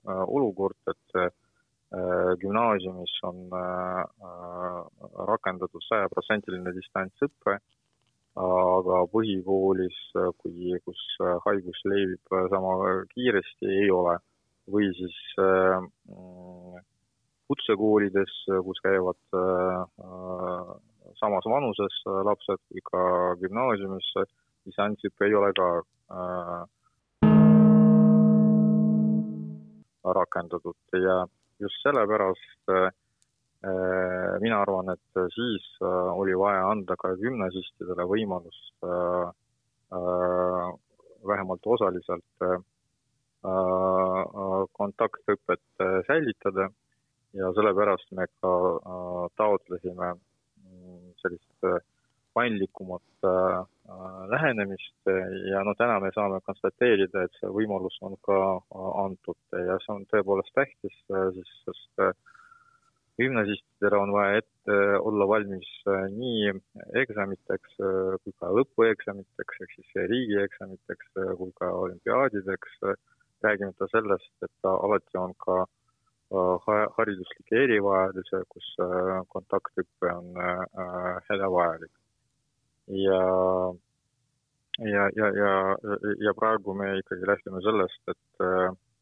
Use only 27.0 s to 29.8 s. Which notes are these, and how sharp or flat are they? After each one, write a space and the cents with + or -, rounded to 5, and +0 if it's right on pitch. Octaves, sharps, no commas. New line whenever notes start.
D#3 +0 A3 -45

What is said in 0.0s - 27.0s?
olukord, et gümnaasiumis on rakendatud sajaprotsendiline distantsõpe, aga põhikoolis, kui, kus haigus levib sama kiiresti, ei ole. Või siis äh, kutsekoolides, kus käivad äh, samas vanuses lapsed kui ka gümnaasiumis, distantsõpe ei ole ka äh,